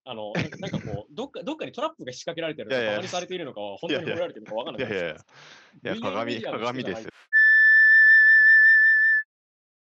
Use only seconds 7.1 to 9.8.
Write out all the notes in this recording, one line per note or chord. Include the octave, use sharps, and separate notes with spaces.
A6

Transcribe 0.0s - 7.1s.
あの、ななんかこう、どっか、どっかにトラップが仕掛けられてるのか、バカにされているのかは、本当に褒められてるのかわかんないいやいやいや。いや、鏡、鏡ですよ。